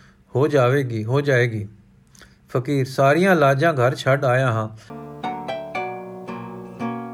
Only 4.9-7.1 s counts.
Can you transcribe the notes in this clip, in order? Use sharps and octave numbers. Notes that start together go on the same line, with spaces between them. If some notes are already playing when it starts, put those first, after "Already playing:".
Already playing: D2 D3 A#3
D2 D3 F#3 A#3 F#5 A#5
E5 G5
B1 A#2 F#3 D5 F#5
B1 A#2 F#3
B2 A#3 C#4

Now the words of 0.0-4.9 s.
ਹੋ ਜਾਵੇਗੀ, ਹੋ ਜਾਏਗੀ। ਫਕੀਰ, ਸਾਰੀਆਂ ਲਾਜਾਂ ਘਰ ਛੱਡ ਆਇਆ ਹਾਂ।